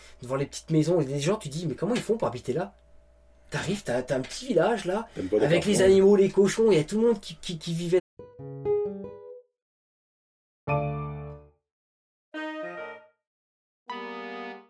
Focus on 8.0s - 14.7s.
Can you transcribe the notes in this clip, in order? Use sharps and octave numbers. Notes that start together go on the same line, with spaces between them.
B4
C#3
G#4
G3
B4
D2 A4 D5 F5 D6 D#7
D#4 D#5
F3
A2 D4 A#4
G3 G#3 A#3 B3 B5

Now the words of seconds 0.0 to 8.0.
devant les petites maisons. Et les gens, tu dis, mais comment ils font pour habiter là? T'arrives, t'as un petit village là, avec les animaux, les cochons, il y a tout le monde qui, qui, qui vivait